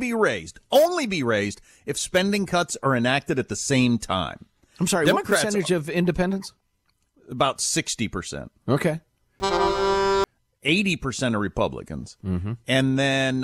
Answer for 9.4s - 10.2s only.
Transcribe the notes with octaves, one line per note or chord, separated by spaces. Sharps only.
G3
F3
G3